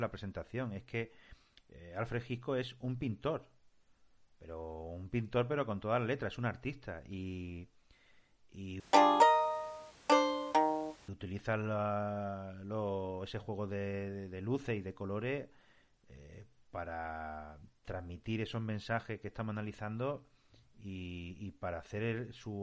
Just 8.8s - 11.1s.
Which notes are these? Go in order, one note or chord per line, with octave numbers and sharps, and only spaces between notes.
G3 D4 F4 G#4
A#4 D#5
D4 C5
D#3